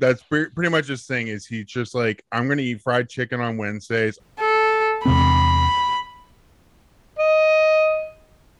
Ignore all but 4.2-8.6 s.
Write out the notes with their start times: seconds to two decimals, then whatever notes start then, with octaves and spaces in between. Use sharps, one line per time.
4.40 A4
5.06 E2 C3 C4 B5
7.19 D#5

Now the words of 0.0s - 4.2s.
That's pre- pretty much his thing. Is he just like I'm gonna eat fried chicken on Wednesdays.